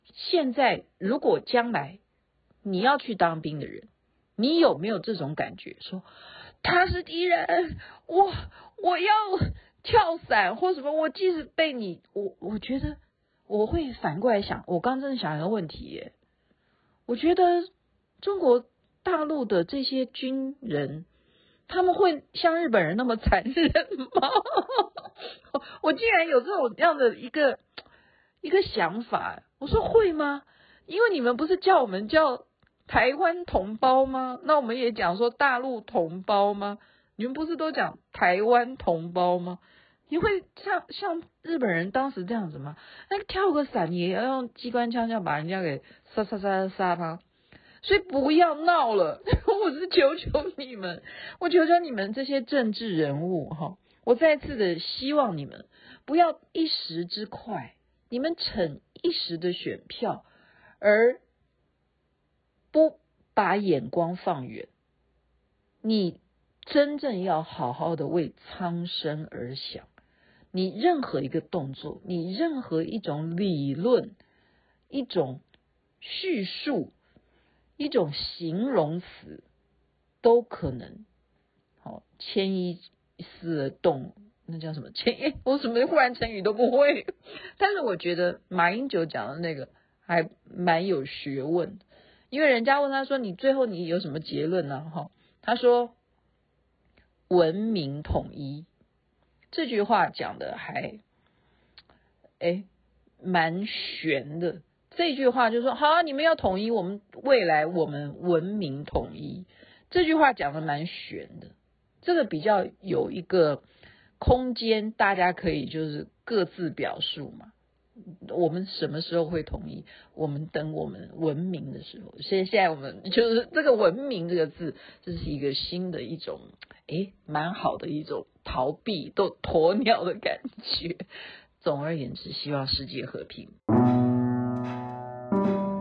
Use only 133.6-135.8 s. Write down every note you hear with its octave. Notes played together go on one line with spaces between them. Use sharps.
A2
B2
G3
G3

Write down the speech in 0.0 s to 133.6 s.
现在如果将来你要去当兵的人。你有没有这种感觉？说他是敌人，我我要跳伞或什么？我即使被你，我我觉得我会反过来想。我刚真的想一个问题耶，我觉得中国大陆的这些军人，他们会像日本人那么残忍吗？我竟然有这种这样的一个一个想法。我说会吗？因为你们不是叫我们叫。台湾同胞吗？那我们也讲说大陆同胞吗？你们不是都讲台湾同胞吗？你会像像日本人当时这样子吗？那跳个伞也要用机关枪，这样把人家给杀杀杀杀他？所以不要闹了，我是求求你们，我求求你们这些政治人物哈，我再次的希望你们不要一时之快，你们逞一时的选票而。不把眼光放远，你真正要好好的为苍生而想。你任何一个动作，你任何一种理论、一种叙述、一种形容词，都可能好牵一丝的动。那叫什么？牵，我什么忽然成语都不会。但是我觉得马英九讲的那个还蛮有学问。因为人家问他说：“你最后你有什么结论呢？”哈，他说：“文明统一。”这句话讲的还哎蛮玄的。这句话就说：“好，你们要统一，我们未来我们文明统一。”这句话讲的蛮玄的，这个比较有一个空间，大家可以就是各自表述嘛。我们什么时候会统一？我们等我们文明的时候。现现在我们就是这个“文明”这个字，这是一个新的一种，诶，蛮好的一种逃避都鸵鸟的感觉。总而言之，希望世界和平。